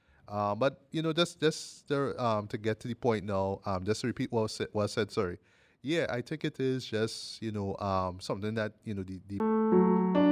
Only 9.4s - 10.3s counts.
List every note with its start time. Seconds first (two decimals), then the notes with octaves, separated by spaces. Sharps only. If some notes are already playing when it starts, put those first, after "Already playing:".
Already playing: A3
9.72 F#3
10.15 D4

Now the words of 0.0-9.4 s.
Um, but you know, just just there, um, to get to the point now, um, just to repeat what was said, what was said sorry yeah, I think it is just, you know, um, something that, you know, the, the